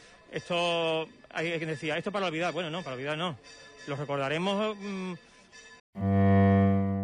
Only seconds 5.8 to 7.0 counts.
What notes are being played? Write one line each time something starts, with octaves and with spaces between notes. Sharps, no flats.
G2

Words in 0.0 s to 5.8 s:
Esto, hay quien decía, esto para olvidar, bueno, no, para olvidar no. Lo recordaremos... Mm,